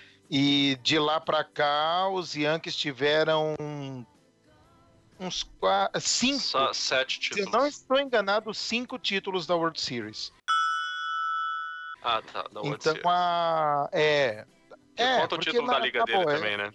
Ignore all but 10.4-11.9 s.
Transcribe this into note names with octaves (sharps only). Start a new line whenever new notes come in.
E6 F#6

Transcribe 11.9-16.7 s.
Ah, tá. Da World então, Series. a, é, é, conta o porque título da liga na dele é- também, né?